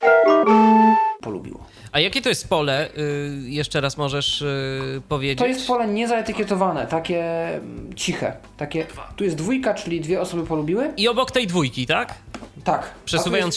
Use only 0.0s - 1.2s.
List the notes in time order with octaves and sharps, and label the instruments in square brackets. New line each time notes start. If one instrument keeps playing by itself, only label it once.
[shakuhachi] A#4 [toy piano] B4 F#5 G5 [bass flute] E5
[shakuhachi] D#4 [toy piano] G4 B5 D6
[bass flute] A3 [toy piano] G#4 A#4 [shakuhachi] A5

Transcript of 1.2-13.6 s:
polubiło. A jakie to jest pole? Y, jeszcze raz możesz y, powiedzieć? To jest pole niezaetykietowane, takie mm, ciche. Takie, tu jest dwójka, czyli dwie osoby polubiły. I obok tej dwójki, tak? Tak. Przesuwając